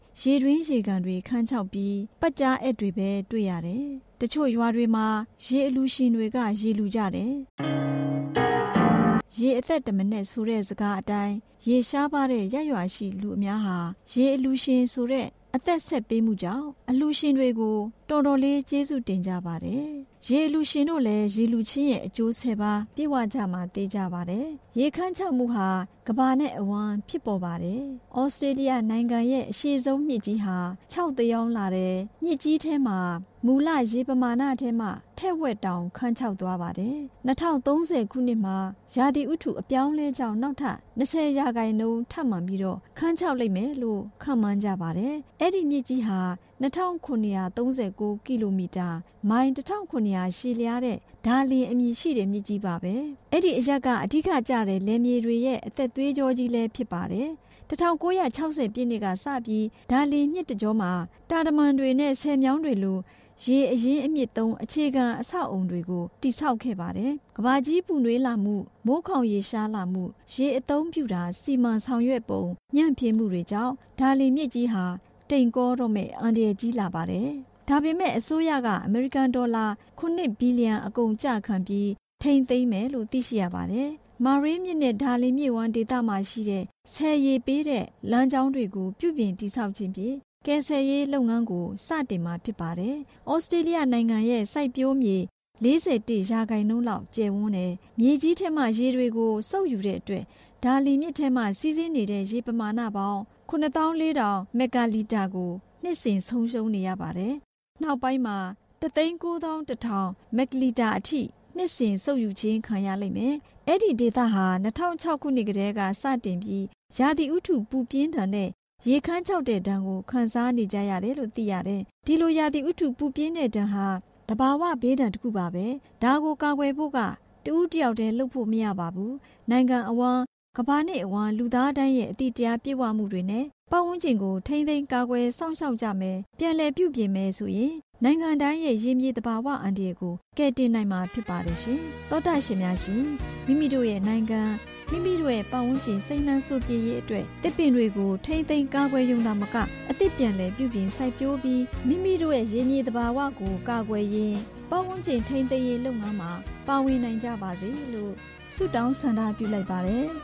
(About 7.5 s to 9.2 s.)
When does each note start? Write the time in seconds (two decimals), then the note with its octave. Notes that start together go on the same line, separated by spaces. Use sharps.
7.60 C#3 D#4
8.36 C2 G#4 A#4 F#5
8.75 A#1 D#2 F3 G3 A3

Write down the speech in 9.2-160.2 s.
ရေအသက်တမနဲ့ဆိုတဲ့စကားအတိုင်းရေရှားပါတဲ့ရရွာရှိလူအများဟာရေအလူရှင်ဆိုတဲ့အသက်ဆက်ပေးမှုကြောင့်အလူရှင်တွေကိုတော်တော်လေးကျေးဇူးတင်ကြပါတယ်။ရေလူရှင်တို့လည်းရေလူချင်းရဲ့အကျိုးဆက်ပါပြည့်ဝကြမှာသိကြပါတယ်။ရေခမ်းချောက်မှုဟာကဘာနဲ့အဝမ်းဖြစ်ပေါ်ပါတယ်။ဩစတြေးလျနိုင်ငံရဲ့အရှိဆုံးမြစ်ကြီးဟာ 6တယောင်းလာတဲ့မြစ်ကြီးထဲမှာ မူလရေပမာဏထဲမှာထက်ဝက်တောင်ခန်းချောက်သွားပါတယ်။2030ခုနှစ်မှာ ရာသီဥတုအပြောင်းလဲကြောင့်နောက်ထပ်20ရာခိုင်နှုန်းထပ်မှန်ပြီးတော့ခန်းချောက်လိုက်မယ်လို့ခန့်မှန်းကြပါတယ်။အဲ့ဒီမြစ်ကြီးဟာ 2939ကီလိုမီတာ မိုင်1900ရှည်လျားတဲ့ ဒါလီအမည်ရှိတဲ့မြစ်ကြီးပါပဲ။အဲ့ဒီအရက်ကအဓိကကျတဲ့လယ်မြေတွေရဲ့အသက်သွေးကြောကြီးလည်းဖြစ်ပါတယ်။ 1960ပြည့်နှစ်ကစပြီးဒါလီမြစ်တကြောမှာ တာတမန်တွေနဲ့ဆယ်မြောင်းတွေလိုရေအရင်အမြင့်သုံးအခြေခံအဆောက်အုံတွေကိုတိဆောက်ခဲ့ပါတယ်။ကဘာကြီးပူနွေးလာမှုမိုးခေါင်ရေရှားလာမှုရေအသုံးပြုတာစီမံဆောင်ရွက်ပုံညံ့ဖျင်းမှုတွေကြောင့်ဒါလီမြစ်ကြီးဟာတိမ်ကောတော့မဲ့အန်ဒီယကြီးလာပါတယ်။ဒါပေမဲ့အစိုးရကအမေရိကန်ဒေါ်လာ 9ဘီလီယံအကုန်ကျခံပြီး ထိန်သိမ်းမယ်လို့သိရှိရပါတယ်။မာရီမြစ်နဲ့ဒါလီမြစ်ဝမ်းဒေသမှာရှိတဲ့ဆယ်ရီပေးတဲ့လမ်းကြောင်းတွေကိုပြုပြင်တိဆောက်ခြင်းဖြင့်ကယ်ဆယ်ရေးလုပ်ငန်းကိုစတင်မှာဖြစ်ပါတယ်။ဩစတြေးလျနိုင်ငံရဲ့စိုက်ပျိုးမြေ 41ရာခိုင်နှုန်းလောက်ကျယ်ဝန်းတယ်။မြေကြီးထဲမှာရေတွေကိုစုပ်ယူတဲ့အတွက် ဒါလီမြစ်ထဲမှာစီးဆင်းနေတဲ့ရေပမာဏပေါင်း9400မက်ဂါလီတာကို နှစ်စဉ်ဆုံးရှုံးနေရပါတယ်။နောက်ပိုင်းမှာ 391,000မက်ဂါလီတာအထိ နှစ်စဉ်စုပ်ယူခြင်းခံရလိမ့်မယ်။ အဲ့ဒီဒေသဟာ2006ခုနှစ်ကတည်းကစတင်ပြီး ရာသီဥတုပူပြင်းထန်တဲ့ရေခမ်းချောက်တဲ့ဒဏ်ကိုခံစားနေကြရတယ်လို့သိရတယ်။ဒီလိုရာသီဥတုပူပြင်းတဲ့ဒဏ်ဟာတဘာဝဘေးဒဏ်တစ်ခုပါပဲ။ဒါကိုကာကွယ်ဖို့ကတူးတယောက်တည်းလှုပ်ဖို့မရပါဘူး။နိုင်ငံအဝန်းကဘာနဲ့အဝန်းလူသားတိုင်းရဲ့အတိတရားပြည့်ဝမှုတွေနဲ့ပတ်ဝန်းကျင်ကိုထိမ့်သိမ်းကာကွယ်စောင့်ရှောက်ကြမယ်။ပြန်လည်ပြုပြင်မယ်ဆိုရင်နိုင်ငံတိုင်းရဲ့ရင်းမြေတဘာဝအန်ဒီကိုကယ်တင်နိုင်မှာဖြစ်ပါတယ်ရှင်။သောတာရှင်များရှင်မိမိတို့ရဲ့နိုင်ငံမိမိတို့ရဲ့ပတ်ဝန်းကျင်စိတ်နှံစုပြည့်ရေးအတွက်တစ်ပင်တွေကိုထိမ့်သိမ်းကာကွယ်ရုံသာမကအသစ်ပြန်လည်ပြုပြင်စိုက်ပျိုးပြီးမိမိတို့ရဲ့ရင်းမြေတဘာဝကိုကာကွယ်ရင်းပတ်ဝန်းကျင်ထိမ့်သိမ်းရေးလုပ်ငန်းမှာပါဝင်နိုင်ကြပါစေလို့ဆုတောင်းဆန္ဒပြုလိုက်ပါတယ်။